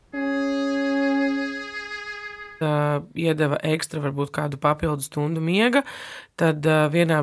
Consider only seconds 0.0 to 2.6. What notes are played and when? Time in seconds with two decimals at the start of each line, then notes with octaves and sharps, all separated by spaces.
0.14 C#4 G#4